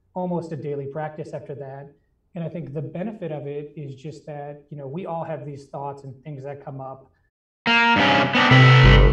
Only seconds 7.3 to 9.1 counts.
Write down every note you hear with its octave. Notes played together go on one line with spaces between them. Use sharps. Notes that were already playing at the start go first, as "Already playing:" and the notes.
A#3
G2 C3 C#4
B3 C4 D4
C3 A4 B4
G1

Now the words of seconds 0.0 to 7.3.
almost a daily practice after that. And I think the benefit of it is just that, you know, we all have these thoughts and things that come up.